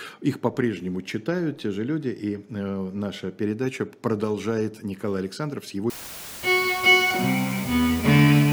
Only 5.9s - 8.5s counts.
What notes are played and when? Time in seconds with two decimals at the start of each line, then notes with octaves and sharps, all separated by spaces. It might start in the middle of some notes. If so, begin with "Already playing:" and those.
6.45 F#4
6.84 F#4 F#5
7.17 C3 G3
7.66 E2 B3
8.02 D3 A3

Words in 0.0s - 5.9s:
Их по-прежнему читают те же люди, и э, наша передача продолжает Николай Александров с его